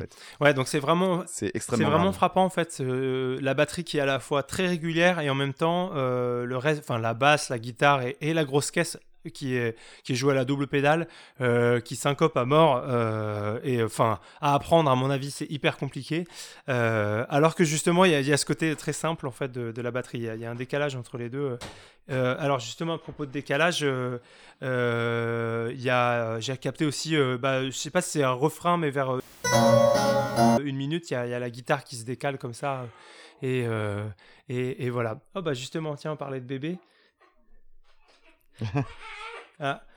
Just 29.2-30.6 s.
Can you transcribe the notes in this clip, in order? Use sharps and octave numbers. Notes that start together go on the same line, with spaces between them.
B4
A#2 C#5
G#3 C#4
A#2 F5